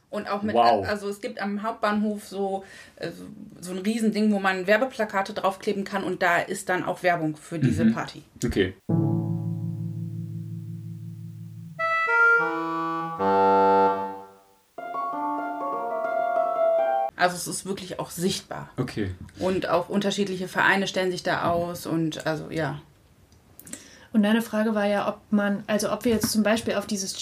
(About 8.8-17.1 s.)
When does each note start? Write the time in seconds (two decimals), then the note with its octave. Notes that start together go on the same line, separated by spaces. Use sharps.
8.89 A2 D3 E3
11.79 E5
12.08 A#4
12.39 E3
13.19 G2
14.78 F5
14.94 C#6
15.13 D4
15.38 F5
15.60 C#5
15.72 A#3
15.91 E5
16.04 F5
16.19 F5
16.36 E5
16.56 F5
16.78 G5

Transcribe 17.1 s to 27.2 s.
Also es ist wirklich auch sichtbar. Okay. Und auch unterschiedliche Vereine stellen sich da aus und also ja. Und deine Frage war ja, ob man, also ob wir jetzt zum Beispiel auf dieses